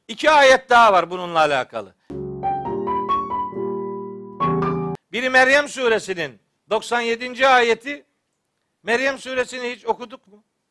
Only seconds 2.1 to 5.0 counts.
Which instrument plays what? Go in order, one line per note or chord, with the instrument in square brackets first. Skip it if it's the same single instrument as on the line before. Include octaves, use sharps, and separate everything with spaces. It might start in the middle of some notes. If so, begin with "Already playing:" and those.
Already playing: [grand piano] C#2 C#3 F#3
G5
A#2 G3 A#5
B5
C#6
B5
A#2 G3
E2 C#3 G3 C#6
D6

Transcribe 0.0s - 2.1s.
İki ayet daha var bununla alakalı.